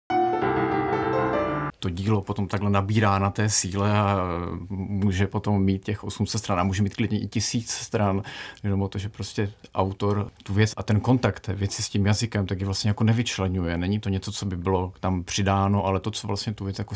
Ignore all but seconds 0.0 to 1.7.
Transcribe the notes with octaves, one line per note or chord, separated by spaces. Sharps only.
A#2 F#5
A#2
A4
C2 G4
C2
C2 G4
C2 A4
C2
C5
C2
F#2 D5
D3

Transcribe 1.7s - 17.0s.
to dílo potom takhle nabírá na té síle a může potom mít těch 800 stran a může mít klidně i tisíc stran, jenom o to, že prostě autor tu věc a ten kontakt té věci s tím jazykem tak vlastně jako nevyčlenuje. Není to něco, co by bylo tam přidáno, ale to, co vlastně tu věc jako